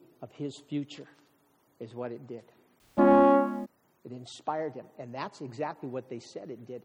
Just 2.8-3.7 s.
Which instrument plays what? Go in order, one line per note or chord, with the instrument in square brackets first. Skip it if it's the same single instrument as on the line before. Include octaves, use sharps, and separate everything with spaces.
[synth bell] G#3 B3 F4 [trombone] C#4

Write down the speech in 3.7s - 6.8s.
It inspired him. And that's exactly what they said it did.